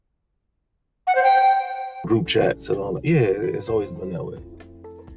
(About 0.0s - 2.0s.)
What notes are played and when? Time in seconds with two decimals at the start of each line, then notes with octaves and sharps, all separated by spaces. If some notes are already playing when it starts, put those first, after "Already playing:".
1.07 F#5
1.15 C5
1.24 G5